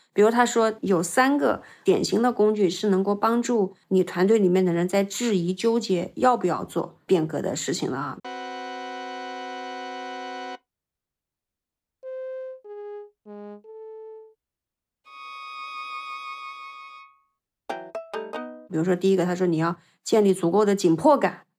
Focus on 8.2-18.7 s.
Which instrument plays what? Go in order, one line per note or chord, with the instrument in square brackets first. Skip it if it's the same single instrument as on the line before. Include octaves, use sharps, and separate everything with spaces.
[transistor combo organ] C4 F#4 B4 F#5
[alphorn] C5
G#4
G#3
A4
[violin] C#6 D#6
[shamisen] E3 F#3 G5
E5
G3 A3 D#4
B3 D#4 D#5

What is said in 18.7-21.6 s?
比如说第一个，他说你要建立足够的紧迫感。